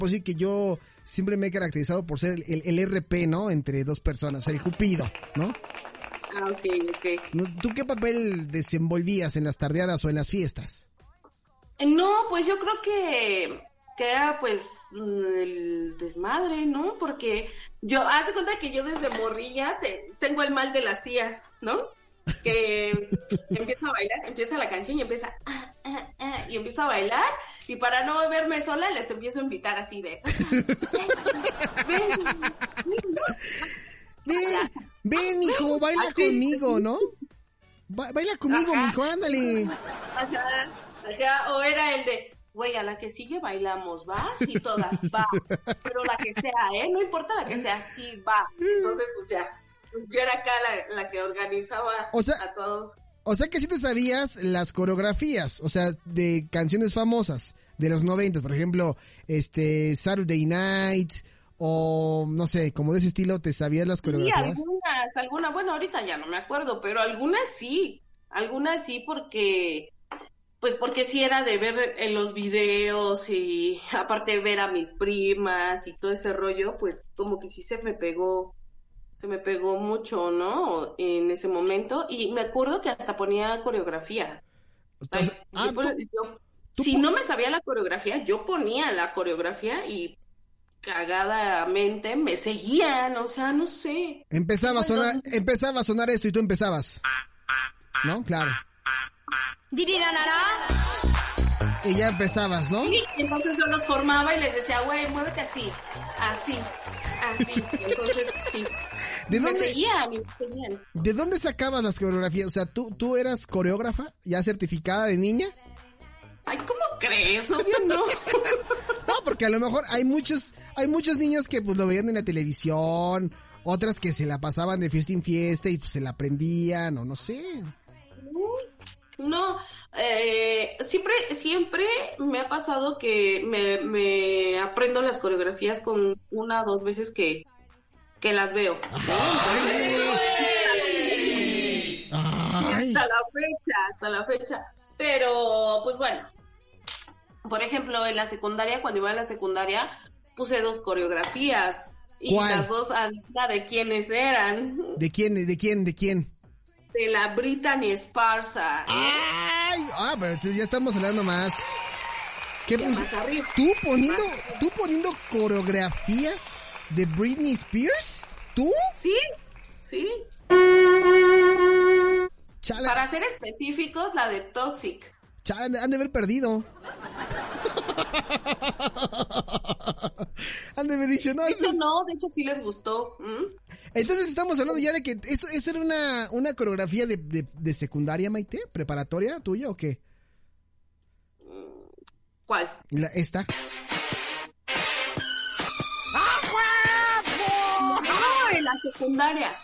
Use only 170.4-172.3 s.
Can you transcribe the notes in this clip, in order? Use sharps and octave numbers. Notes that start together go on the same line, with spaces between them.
F#4
F#4
F#4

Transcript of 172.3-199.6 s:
Chala, Para ser específicos, la de Toxic. chala, han de- haber perdido. han de haber dicho, no, De hecho, no, de hecho sí les gustó. ¿m? Entonces estamos hablando ya de que eso, eso era una, una coreografía de, de, de secundaria, Maite, preparatoria tuya o qué? ¿Cuál? La- esta. La secundaria.